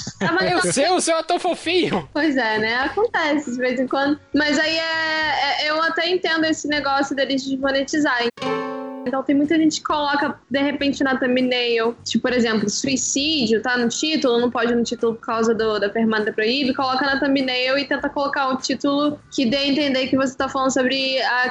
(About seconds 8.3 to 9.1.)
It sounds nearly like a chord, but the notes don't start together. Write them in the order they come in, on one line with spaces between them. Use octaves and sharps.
C#5 C4 A4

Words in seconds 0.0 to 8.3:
Ah, o seu, o seu é tão fofinho. Pois é, né? Acontece de vez em quando. Mas aí é, é, eu até entendo esse negócio deles desmonetizarem.